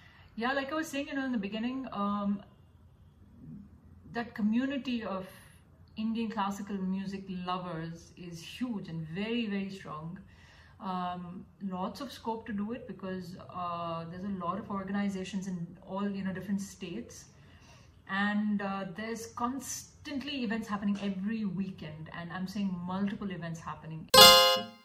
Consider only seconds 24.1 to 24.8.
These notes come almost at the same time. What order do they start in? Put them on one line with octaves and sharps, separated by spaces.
C5 G#4 F5 C6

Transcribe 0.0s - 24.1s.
Was saying, you know, in the beginning, um, that community of Indian classical music lovers is huge and very, very strong. Um, lots of scope to do it because uh, there's a lot of organizations in all you know different states, and uh, there's constant constantly events happening every weekend and i'm saying multiple events happening